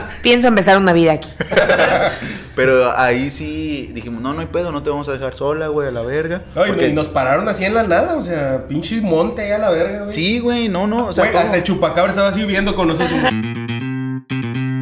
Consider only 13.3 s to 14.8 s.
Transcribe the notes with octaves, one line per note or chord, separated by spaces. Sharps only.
A2
A#2
A#2
A#2
C3
C3
A#2
C3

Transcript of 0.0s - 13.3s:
pienso empezar una vida aquí. Pero ahí sí dijimos, no, no hay pedo, no te vamos a dejar sola, güey, a la verga. Porque- y nos pararon así en la nada, o sea, pinche monte ahí a la verga, güey. Sí, güey, no, no, o sea, Güey, hasta el chupacabra estaba así viendo con nosotros.